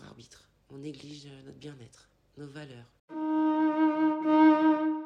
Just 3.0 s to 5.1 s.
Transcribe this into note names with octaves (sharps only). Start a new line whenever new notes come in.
D#4
D#4